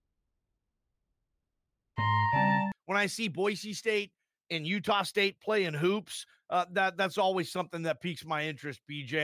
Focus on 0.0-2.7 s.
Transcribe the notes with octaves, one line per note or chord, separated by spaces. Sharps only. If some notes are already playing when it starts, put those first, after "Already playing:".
G#2 A#5 C6
C#3 G3 C4 D5 A5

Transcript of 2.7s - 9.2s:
when I see Boise State and Utah State playing hoops. Uh, that that's always something that piques my interest, BJ.